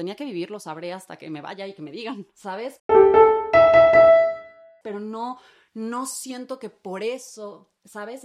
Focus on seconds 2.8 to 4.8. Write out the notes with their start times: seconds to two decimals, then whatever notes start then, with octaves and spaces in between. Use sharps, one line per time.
2.89 A4
2.95 G4
3.14 A4
3.53 E5
3.74 E5
3.93 E5